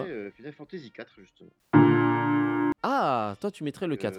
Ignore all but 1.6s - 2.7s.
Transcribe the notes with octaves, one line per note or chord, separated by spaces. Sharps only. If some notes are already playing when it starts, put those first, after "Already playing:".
A#2 D3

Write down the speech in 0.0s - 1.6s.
euh, Final Fantasy 4, justement.